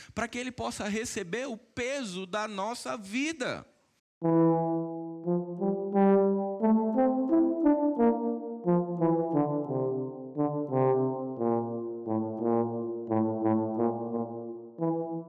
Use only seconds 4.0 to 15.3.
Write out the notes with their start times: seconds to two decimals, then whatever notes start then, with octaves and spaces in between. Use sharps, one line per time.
4.23 E3
5.26 F3
5.60 G3
5.94 G3
6.62 A3
6.96 C4
7.30 E4
7.64 D4
7.99 A#3
8.66 F3
9.00 E3
9.34 D3
9.68 C3
10.38 D3
10.71 C3
11.39 A#2
12.07 A2
12.41 A#2
13.10 A2
13.43 A2
13.78 A#2
14.12 A#2
14.80 E3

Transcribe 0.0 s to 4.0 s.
para que ele possa receber o peso da nossa vida,